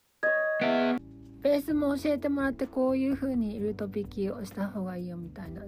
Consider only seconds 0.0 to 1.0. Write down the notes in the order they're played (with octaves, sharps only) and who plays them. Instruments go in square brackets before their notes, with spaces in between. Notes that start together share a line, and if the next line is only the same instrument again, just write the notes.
[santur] C#5 D#5 [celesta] G#6
[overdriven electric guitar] B3 E5 [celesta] D7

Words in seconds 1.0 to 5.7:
ベースも教えてもらってこういう風にルート弾きをした方がいいよみたいな。